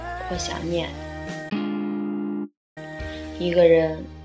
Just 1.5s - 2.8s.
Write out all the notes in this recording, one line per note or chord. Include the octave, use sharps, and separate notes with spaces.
G#3 D4 F4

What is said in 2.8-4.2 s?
一个人